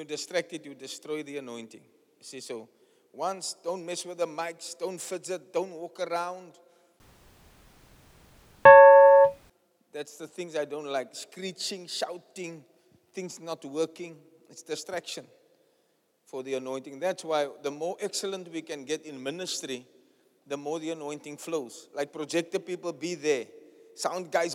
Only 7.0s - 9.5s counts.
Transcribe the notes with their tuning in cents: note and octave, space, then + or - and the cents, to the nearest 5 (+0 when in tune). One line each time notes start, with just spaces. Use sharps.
C#5 +0 A5 +25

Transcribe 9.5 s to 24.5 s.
That's the things I don't like. Screeching, shouting, things not working. It's distraction for the anointing. That's why the more excellent we can get in ministry, the more the anointing flows. Like projector people, be there. Sound guys,